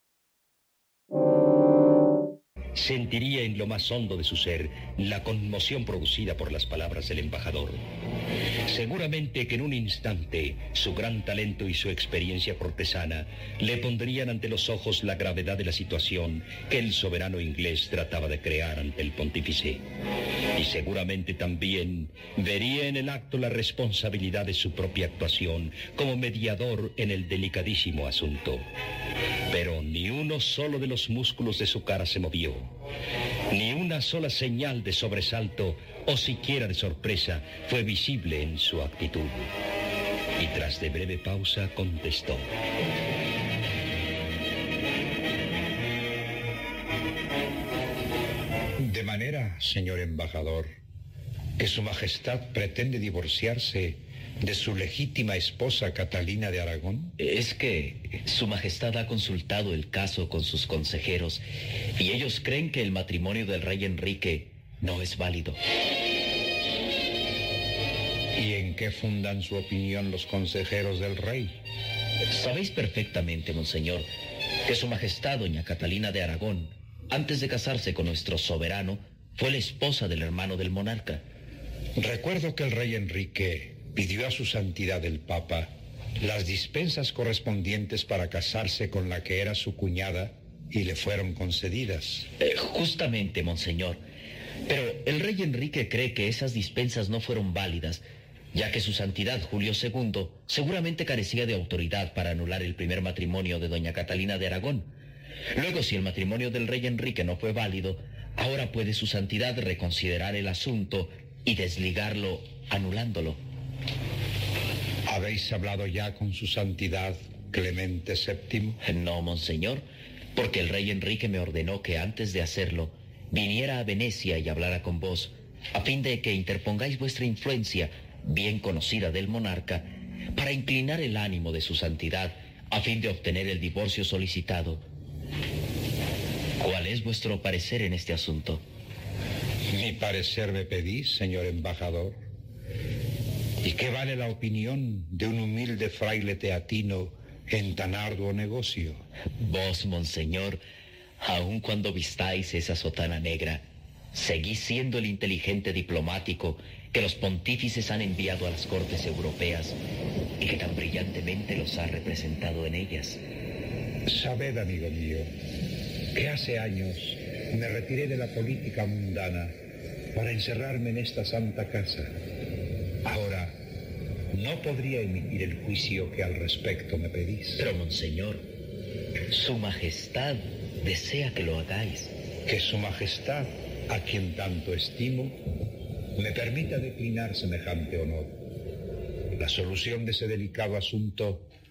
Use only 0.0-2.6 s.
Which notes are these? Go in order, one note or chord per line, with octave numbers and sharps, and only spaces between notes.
D3 D#3 F#3 G3 C4 D4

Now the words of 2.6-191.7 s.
sentiría en lo más hondo de su ser la conmoción producida por las palabras del embajador. Seguramente que en un instante su gran talento y su experiencia cortesana le pondrían ante los ojos la gravedad de la situación que el soberano inglés trataba de crear ante el pontífice. Y seguramente también vería en el acto la responsabilidad de su propia actuación como mediador en el delicadísimo asunto. Pero ni uno solo de los músculos de su cara se movió, ni una sola señal de sobresalto o siquiera de sorpresa fue visible en su actitud. Y tras de breve pausa contestó. De manera, señor embajador, que Su Majestad pretende divorciarse de su legítima esposa Catalina de Aragón? Es que Su Majestad ha consultado el caso con sus consejeros y ellos creen que el matrimonio del rey Enrique no es válido. ¿Y en qué fundan su opinión los consejeros del rey? Sabéis perfectamente, monseñor, que Su Majestad Doña Catalina de Aragón, antes de casarse con nuestro soberano, fue la esposa del hermano del monarca. Recuerdo que el rey Enrique pidió a su santidad el Papa las dispensas correspondientes para casarse con la que era su cuñada y le fueron concedidas. Eh, justamente, monseñor. Pero el rey Enrique cree que esas dispensas no fueron válidas, ya que su santidad Julio II seguramente carecía de autoridad para anular el primer matrimonio de doña Catalina de Aragón. Luego, si el matrimonio del rey Enrique no fue válido, ahora puede su santidad reconsiderar el asunto y desligarlo anulándolo. ¿Habéis hablado ya con su santidad Clemente VII? No, monseñor, porque el rey Enrique me ordenó que antes de hacerlo viniera a Venecia y hablara con vos, a fin de que interpongáis vuestra influencia, bien conocida del monarca, para inclinar el ánimo de su santidad, a fin de obtener el divorcio solicitado. ¿Cuál es vuestro parecer en este asunto? Mi parecer me pedís, señor embajador. ¿Y qué vale la opinión de un humilde fraile teatino en tan arduo negocio? Vos, monseñor, aun cuando vistáis esa sotana negra, seguís siendo el inteligente diplomático que los pontífices han enviado a las cortes europeas y que tan brillantemente los ha representado en ellas. Sabed, amigo mío, que hace años me retiré de la política mundana para encerrarme en esta santa casa. No podría emitir el juicio que al respecto me pedís. Pero, monseñor, su majestad desea que lo hagáis. Que su majestad, a quien tanto estimo, me permita declinar semejante honor. La solución de ese delicado asunto